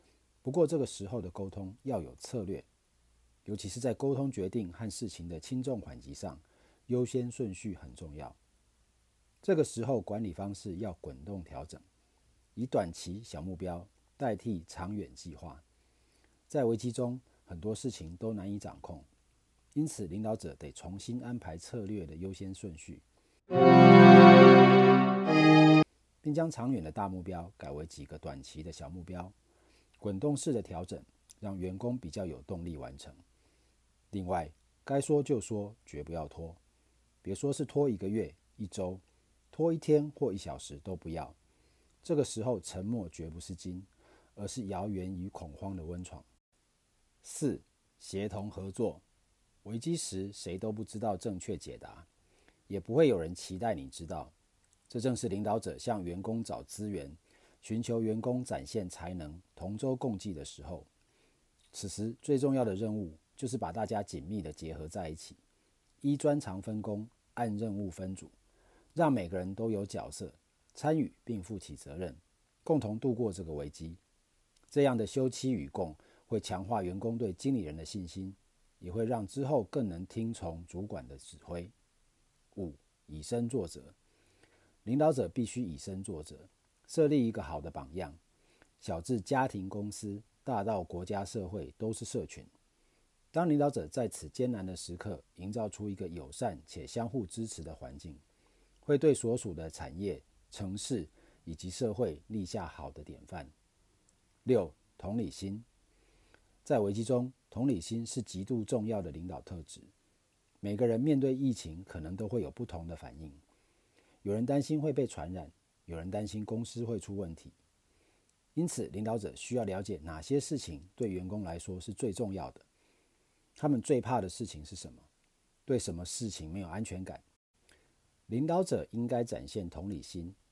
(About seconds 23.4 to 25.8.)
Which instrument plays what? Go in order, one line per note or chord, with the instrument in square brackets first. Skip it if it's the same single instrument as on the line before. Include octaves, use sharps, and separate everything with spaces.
[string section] C3 G3 F#4 [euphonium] F3
[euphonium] D#3 [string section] G#4 D#5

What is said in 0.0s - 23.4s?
不过，这个时候的沟通要有策略，尤其是在沟通决定和事情的轻重缓急上，优先顺序很重要。这个时候，管理方式要滚动调整，以短期小目标代替长远计划。在危机中，很多事情都难以掌控，因此领导者得重新安排策略的优先顺序，